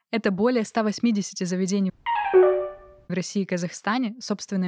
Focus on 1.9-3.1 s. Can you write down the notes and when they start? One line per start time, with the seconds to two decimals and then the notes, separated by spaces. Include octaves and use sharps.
2.06 A#5
2.15 G#5
2.24 G5
2.34 F#4
2.43 D5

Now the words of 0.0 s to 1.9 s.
это более 180 заведений